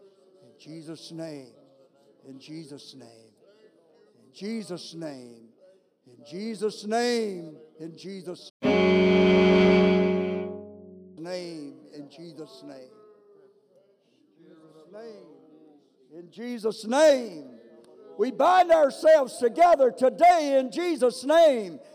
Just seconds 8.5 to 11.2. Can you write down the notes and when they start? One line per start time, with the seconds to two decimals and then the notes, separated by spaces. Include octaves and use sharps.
8.63 F#2 F#3 G#3